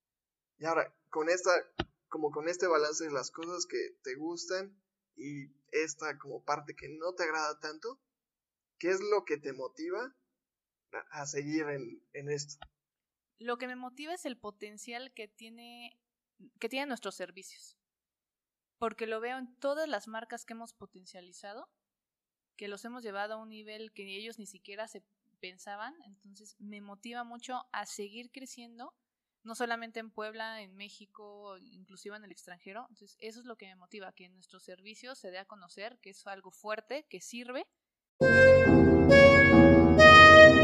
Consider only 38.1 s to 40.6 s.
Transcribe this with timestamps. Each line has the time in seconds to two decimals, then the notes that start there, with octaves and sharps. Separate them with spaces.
38.21 F#1 C5
38.65 E2 C3
39.09 F#1 C#5
39.52 E2 C3
39.97 F#1 D#5
40.45 C3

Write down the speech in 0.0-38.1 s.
Y ahora, con esta, como con este balance de las cosas que te gustan y esta como parte que no te agrada tanto, ¿qué es lo que te motiva a seguir en, esto? Lo que me motiva es el potencial que tiene que tienen nuestros servicios. Porque lo veo en todas las marcas que hemos potencializado que los hemos llevado a un nivel que ellos ni siquiera se pensaban, entonces me motiva mucho a seguir creciendo, no solamente en Puebla, en México, inclusive en el extranjero, entonces eso es lo que me motiva, que nuestro servicio se dé a conocer, que es algo fuerte, que sirve